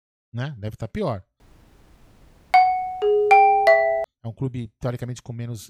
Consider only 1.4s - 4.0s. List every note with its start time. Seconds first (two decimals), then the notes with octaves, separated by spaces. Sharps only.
2.54 F#5
3.02 G#4
3.31 G5
3.67 E5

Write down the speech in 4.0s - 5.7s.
É um clube, teoricamente, com menos.